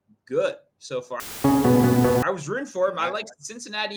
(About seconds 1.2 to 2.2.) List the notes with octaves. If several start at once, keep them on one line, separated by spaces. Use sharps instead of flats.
C#3 C#4
B2 B3
B2 B3
B2 B3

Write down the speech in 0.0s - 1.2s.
good so far.